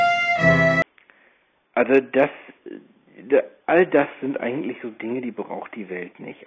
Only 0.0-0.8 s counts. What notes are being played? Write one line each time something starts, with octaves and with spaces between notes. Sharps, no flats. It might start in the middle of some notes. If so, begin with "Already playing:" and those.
Already playing: F5
E2 C3 E3 E5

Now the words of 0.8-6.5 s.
Also das, all das sind eigentlich so Dinge, die braucht die Welt nicht.